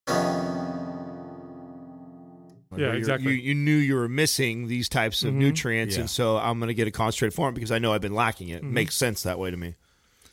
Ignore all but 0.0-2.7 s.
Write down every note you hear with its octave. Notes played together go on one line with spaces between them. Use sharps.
F2 C3 D#3 F3 B3 C#4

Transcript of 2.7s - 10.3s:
Like Yeah, exactly. You, you knew you were missing these types of nutrients, Yeah. and so I'm going to get a concentrated form because I know I've been lacking Mm-hmm. it. Makes sense that way to me.